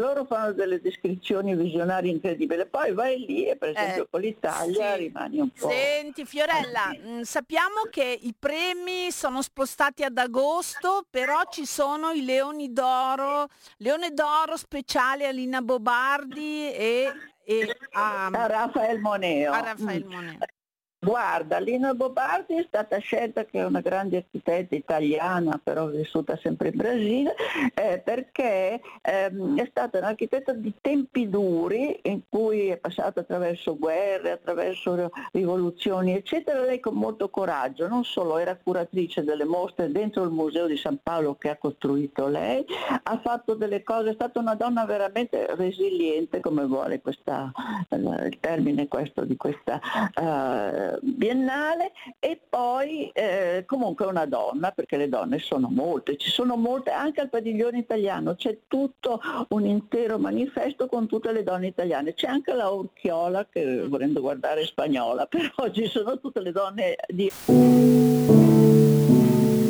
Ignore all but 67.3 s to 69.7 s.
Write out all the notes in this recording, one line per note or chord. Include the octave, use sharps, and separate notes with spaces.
D3 B3 F#4 A4
D3 A3 E4 A4
B2 F#3 A3